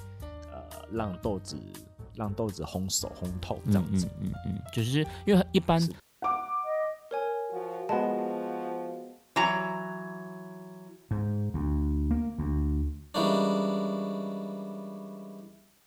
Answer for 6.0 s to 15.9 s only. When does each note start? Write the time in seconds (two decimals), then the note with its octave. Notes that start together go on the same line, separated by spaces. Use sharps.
6.22 F#5 D6
6.65 D#5
7.11 A#4 C#5 G#5
7.50 F3 F4 F#4
7.89 F3 G#3 B3 F#4 A5
9.36 E3 F#3 A#5
11.11 G#2
11.54 D2
12.11 A#3
12.38 D2
13.14 E3 G3 G#3 A#3 C#4 D4